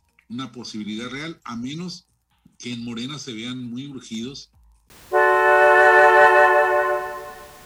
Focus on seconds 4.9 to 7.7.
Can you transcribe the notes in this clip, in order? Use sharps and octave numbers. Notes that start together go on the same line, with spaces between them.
F#4 A4 D5 C6